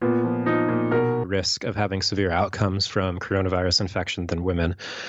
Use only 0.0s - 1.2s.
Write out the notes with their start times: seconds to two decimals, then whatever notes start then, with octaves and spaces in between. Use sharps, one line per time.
0.01 A#2 B3
0.24 F3
0.46 F3 D#4
0.69 A#2
0.91 B2 A#4